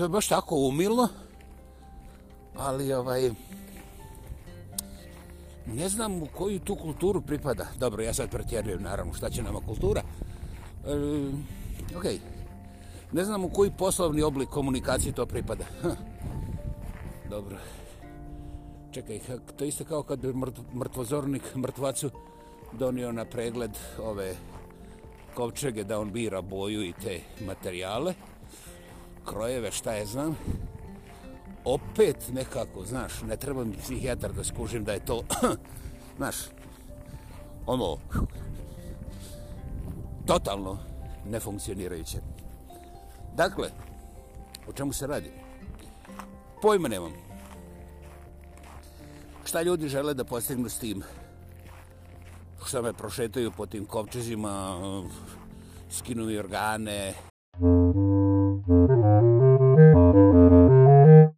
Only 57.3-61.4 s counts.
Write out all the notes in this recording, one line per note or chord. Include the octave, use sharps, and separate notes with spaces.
F2
G2
F2
C3
A#2
G#2
A#2
C3
C3
D#3
F2
G2
F2
F2
C3
C#3
D#3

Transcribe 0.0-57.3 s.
je baš tako umilno. Ali ovaj, ne znam u koju tu kulturu pripada. Dobro, ja sad pretjerujem, naravno, šta će nama kultura. E, ok. Ne znam u koji poslovni oblik komunikacije to pripada. Ha. Dobro. Čekaj, to isto kao kad bi mrtvozornik mrtvacu donio na pregled ove kovčege da on bira boju i te materijale, krojeve, šta je znam. Opet nekako, znaš, ne treba mi psihijatar da skužim da je to, znaš, ono, totalno nefunkcionirajuće. Dakle, o čemu se radi? Pojma nemam. Šta ljudi žele da postignu s tim? Šta me prošetaju po tim kovčezima, skinu mi organe,